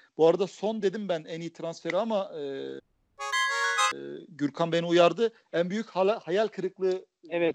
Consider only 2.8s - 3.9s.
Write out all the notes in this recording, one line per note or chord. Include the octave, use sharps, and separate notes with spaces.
G#4 C#5
C6 G#6 B6 C7
A#4 C#5
F#6
C5 G#5 D#6 E6 C7 E7